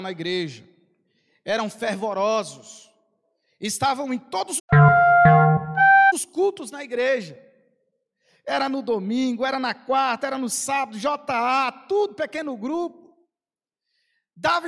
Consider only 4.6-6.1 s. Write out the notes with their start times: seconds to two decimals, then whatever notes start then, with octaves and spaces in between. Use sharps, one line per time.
4.72 D3 F5
5.25 D#3
5.78 G5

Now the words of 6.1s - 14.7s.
os cultos na igreja. Era no domingo, era na quarta, era no sábado, JA, tudo pequeno grupo. Dava